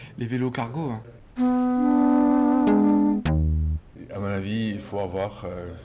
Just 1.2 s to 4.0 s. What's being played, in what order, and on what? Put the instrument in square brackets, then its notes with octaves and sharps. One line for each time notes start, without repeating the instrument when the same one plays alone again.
[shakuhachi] B3
[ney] D4
[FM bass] G#3
D#2